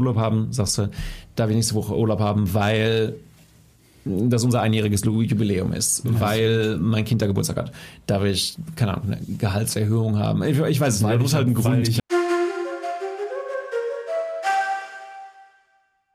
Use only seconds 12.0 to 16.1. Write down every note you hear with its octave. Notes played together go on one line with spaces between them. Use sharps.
F4
F4
G4
C#5
F5
G4
G#4
C5
C#5
C#5
C5
A#4
C#5
E5
G5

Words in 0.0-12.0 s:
Urlaub haben, sagst du, darf ich nächste Woche Urlaub haben, weil das unser einjähriges Jubiläum ist, weil mein Kind da Geburtstag hat. Darf ich, keine Ahnung, eine Gehaltserhöhung haben? Ich, ich weiß es nicht, Weil du musst ich halt einen hab- weil Grund ich